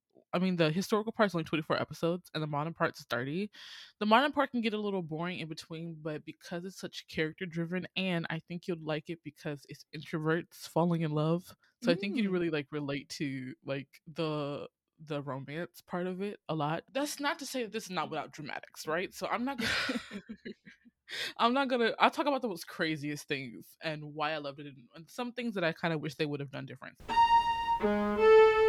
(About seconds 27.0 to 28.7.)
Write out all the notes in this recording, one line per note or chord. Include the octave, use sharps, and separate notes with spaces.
A#5
G#3
A4